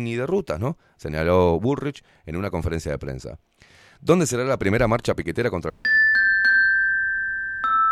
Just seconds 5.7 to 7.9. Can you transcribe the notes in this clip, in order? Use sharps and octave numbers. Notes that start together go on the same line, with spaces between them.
A6
G6
G6
E6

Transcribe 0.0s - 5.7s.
ni de rutas, ¿no? Señaló Bullrich en una conferencia de prensa. ¿Dónde será la primera marcha piquetera contra